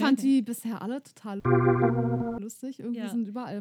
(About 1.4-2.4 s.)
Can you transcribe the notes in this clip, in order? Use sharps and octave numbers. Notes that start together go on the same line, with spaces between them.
B2 F4 G4
A#3
A#3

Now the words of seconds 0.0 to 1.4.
fand die bisher alle total